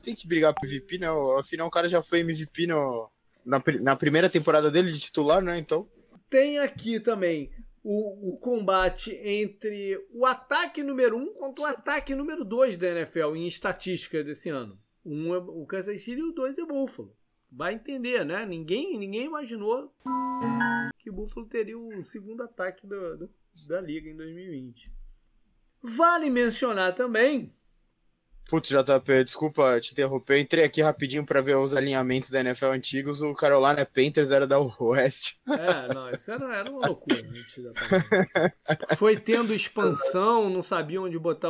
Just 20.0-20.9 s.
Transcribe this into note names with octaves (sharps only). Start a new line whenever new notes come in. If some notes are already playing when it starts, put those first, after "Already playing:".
C4 B5 E6
C#3 A#3
A#5 F#6 G#6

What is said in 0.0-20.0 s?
tem que brigar pro MVP, né? Afinal, o cara já foi MVP no, na, na primeira temporada dele de titular, né? Então. Tem aqui também o, o, combate entre o ataque número 1 um contra o ataque número 2 da NFL em estatística desse ano. Um é o Kansas City e o dois é Buffalo. Vai entender, né? Ninguém, ninguém imaginou